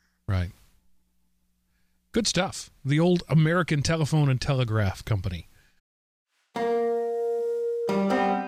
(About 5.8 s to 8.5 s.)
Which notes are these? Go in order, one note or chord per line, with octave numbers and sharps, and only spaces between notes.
A#3 A#4
G3
G3 B3 C4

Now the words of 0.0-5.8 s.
Right. Good stuff. The old American Telephone and Telegraph Company.